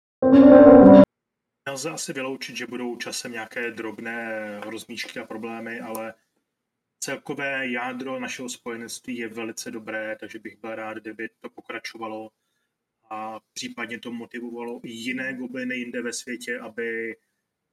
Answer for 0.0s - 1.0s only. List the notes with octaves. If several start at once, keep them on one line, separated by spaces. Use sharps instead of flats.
C4
C#4
D4
C4
B3
G3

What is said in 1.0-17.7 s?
Nelze asi vyloučit, že budou časem nějaké drobné rozmíšky a problémy, ale celkové jádro našeho spojenectví je velice dobré, takže bych byl rád, kdyby to pokračovalo a případně to motivovalo i jiné gobliny jinde ve světě, aby